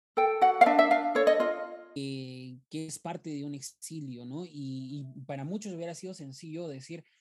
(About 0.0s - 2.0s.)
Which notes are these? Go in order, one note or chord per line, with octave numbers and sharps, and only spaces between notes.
A4 G5
F#4 F#5
F5
D4 E5
E5
D4 F5
A4 C#5
D#5
F4 D#5